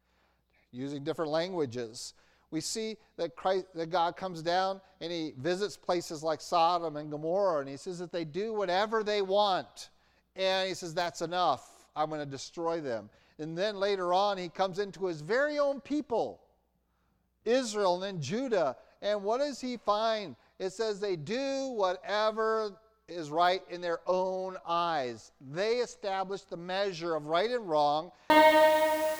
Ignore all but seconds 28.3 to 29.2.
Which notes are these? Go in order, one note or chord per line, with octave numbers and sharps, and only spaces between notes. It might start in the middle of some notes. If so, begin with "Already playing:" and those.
Already playing: D#4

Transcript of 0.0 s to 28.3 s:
using different languages we see that, Christ, that God comes down and he visits places like Sodom and Gomorrah, and he says that they do whatever they want. And he says, That's enough. I'm going to destroy them. And then later on, he comes into his very own people, Israel and then Judah. And what does he find? It says they do whatever is right in their own eyes. They establish the measure of right and wrong,